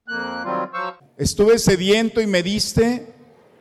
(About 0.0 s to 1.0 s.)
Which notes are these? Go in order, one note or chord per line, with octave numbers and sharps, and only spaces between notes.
F2 A#3 F#6
D#3 F#3 G3 C4 F4
F3 F#3 C5 F5 C#6 E6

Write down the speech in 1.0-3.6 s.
Estuve sediento y me diste.